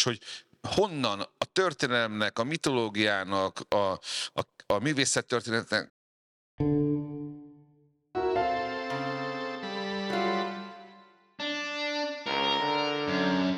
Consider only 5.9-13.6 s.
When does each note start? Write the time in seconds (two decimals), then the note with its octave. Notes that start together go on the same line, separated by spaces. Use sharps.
6.60 D3
8.15 E4 F#4 A#4
8.36 C4 A4 F5 A5
8.90 C#3
9.63 G3 A4 B5
10.10 F#3 F4
11.40 D4
12.27 C#2 A#4
12.60 D3
13.08 F#2